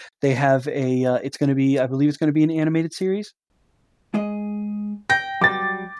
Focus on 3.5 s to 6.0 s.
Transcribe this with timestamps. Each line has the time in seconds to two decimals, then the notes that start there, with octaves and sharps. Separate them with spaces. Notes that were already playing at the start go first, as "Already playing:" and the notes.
4.14 G#3 G#4 D#5
5.10 G5 A#6
5.41 F#3 G3 D6 A6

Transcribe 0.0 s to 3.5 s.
They have a. Uh, it's going to be. I believe it's going to be an animated series,